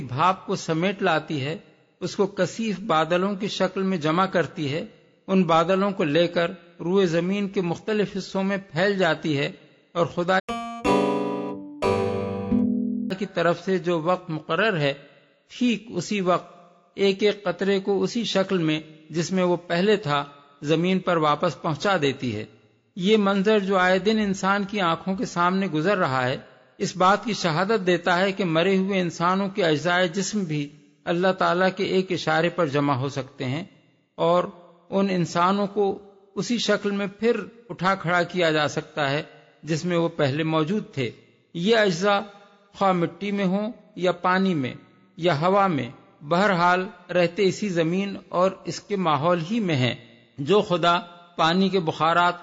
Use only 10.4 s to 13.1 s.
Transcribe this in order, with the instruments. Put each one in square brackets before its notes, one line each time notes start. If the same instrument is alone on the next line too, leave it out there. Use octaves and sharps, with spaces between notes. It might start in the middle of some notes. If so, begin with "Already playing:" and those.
[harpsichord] A#3
[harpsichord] C#3 G3 B3 [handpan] D4
[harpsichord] A1 G2 G3
[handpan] G#3 B3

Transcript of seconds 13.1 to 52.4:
کی طرف سے جو وقت مقرر ہے، ٹھیک اسی وقت ایک ایک قطرے کو اسی شکل میں جس میں وہ پہلے تھا۔ زمین پر واپس پہنچا دیتی ہے۔ یہ منظر جو آئے دن انسان کی آنکھوں کے سامنے گزر رہا ہے، اس بات کی شہادت دیتا ہے کہ مرے ہوئے انسانوں کے اجزائے جسم بھی اللہ تعالیٰ کے ایک اشارے پر جمع ہو سکتے ہیں اور ان انسانوں کو اسی شکل میں پھر اٹھا کھڑا کیا جا سکتا ہے جس میں وہ پہلے موجود تھے۔ یہ اجزاء خواہ مٹی میں ہوں یا پانی میں یا ہوا میں، بہرحال رہتے اسی زمین اور اس کے ماحول ہی میں ہیں۔ جو خدا پانی کے بخارات